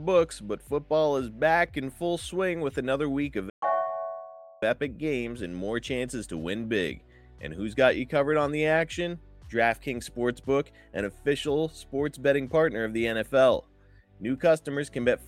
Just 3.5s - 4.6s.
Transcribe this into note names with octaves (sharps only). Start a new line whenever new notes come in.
C#5 E5 F#5 G#5 C#6